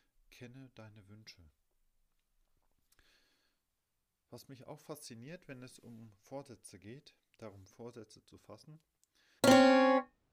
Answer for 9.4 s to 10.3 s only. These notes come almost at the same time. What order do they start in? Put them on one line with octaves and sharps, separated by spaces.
C#4 C4 C#5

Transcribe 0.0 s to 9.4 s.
Kenne deine Wünsche. Was mich auch fasziniert, wenn es um Vorsätze geht, darum Vorsätze zu fassen,